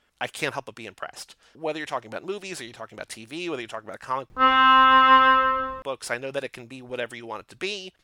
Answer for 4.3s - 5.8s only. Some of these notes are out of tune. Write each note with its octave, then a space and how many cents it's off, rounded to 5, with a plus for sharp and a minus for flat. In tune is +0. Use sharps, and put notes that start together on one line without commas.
C4 +5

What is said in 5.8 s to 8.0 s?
books, I know that it can be whatever you want it to be.